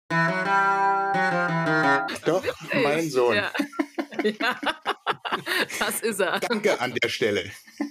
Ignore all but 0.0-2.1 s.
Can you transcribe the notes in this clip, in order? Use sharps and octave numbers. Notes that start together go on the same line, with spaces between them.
E3
F#3
G3
F#3
F3
E3
D#3
C#3